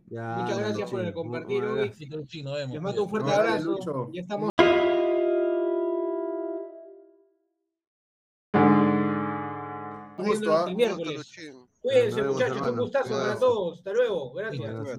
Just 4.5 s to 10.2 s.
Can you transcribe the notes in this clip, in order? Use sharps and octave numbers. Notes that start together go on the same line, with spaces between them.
E4 F4 G4 D#5
G#2 D3 G#3